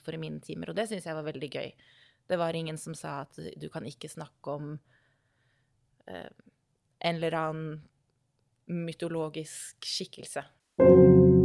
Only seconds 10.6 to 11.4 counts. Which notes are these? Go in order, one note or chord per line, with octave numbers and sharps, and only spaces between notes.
F2 C#3 F#3 C5